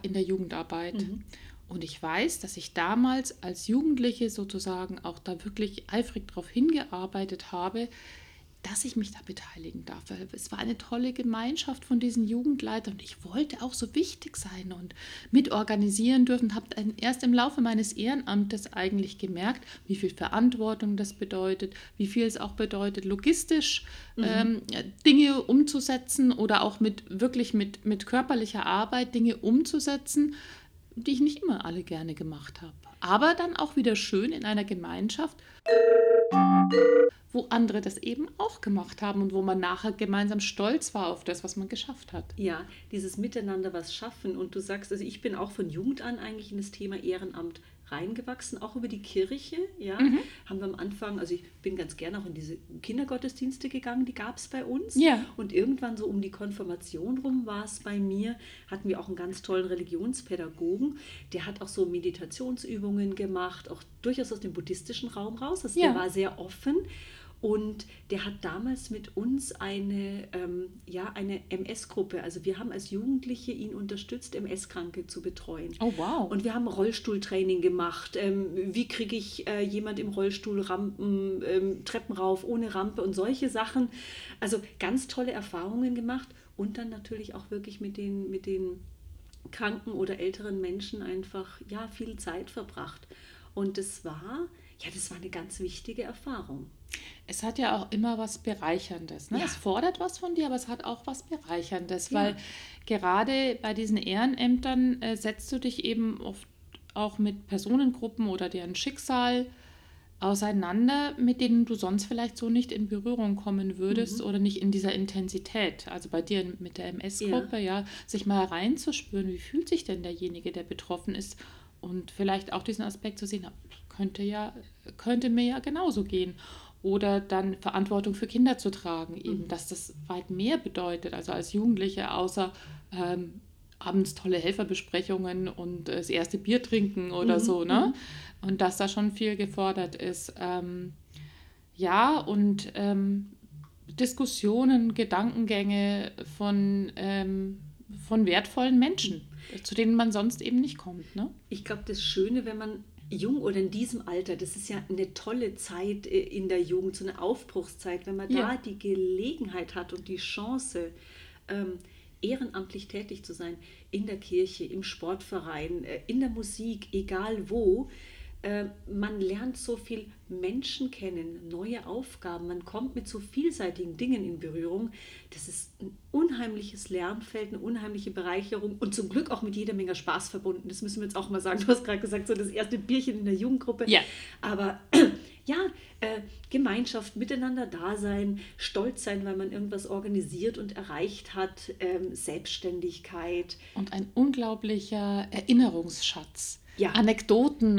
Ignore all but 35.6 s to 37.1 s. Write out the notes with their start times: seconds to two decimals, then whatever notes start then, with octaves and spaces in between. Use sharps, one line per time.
35.66 A4 A#4 E5
36.31 F#3 C#4 G5 D6
36.71 D4 A#4 B4